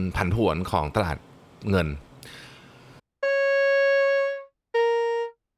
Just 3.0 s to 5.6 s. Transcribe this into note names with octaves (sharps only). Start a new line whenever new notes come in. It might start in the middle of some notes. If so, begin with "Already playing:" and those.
C#5
A#4